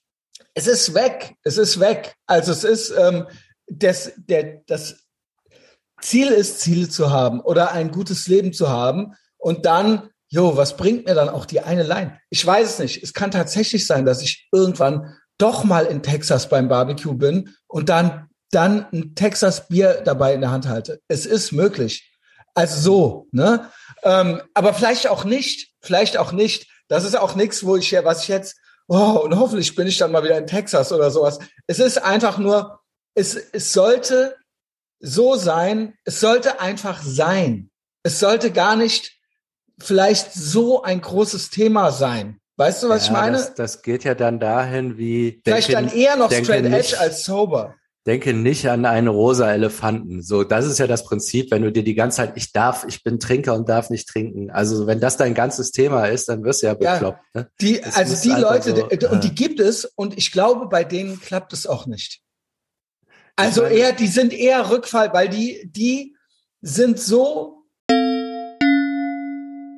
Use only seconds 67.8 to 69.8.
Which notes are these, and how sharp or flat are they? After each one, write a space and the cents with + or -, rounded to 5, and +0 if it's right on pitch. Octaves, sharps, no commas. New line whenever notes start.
C4 -20 A4 +25 F5 +0
C#4 +20 F5 +0